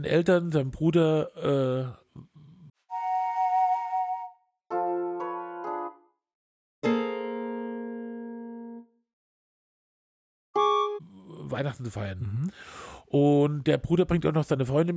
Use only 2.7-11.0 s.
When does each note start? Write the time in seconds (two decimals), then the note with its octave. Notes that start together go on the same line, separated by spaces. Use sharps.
2.90 F#5 A#5
4.70 F3 F4 A4
5.20 B4 C#5
5.64 D4 G#4
6.83 A#3 G#4 A4 C5
10.56 G#4 C#6 D6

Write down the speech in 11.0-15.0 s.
Weihnachten zu feiern. Und der Bruder bringt auch noch seine Freundin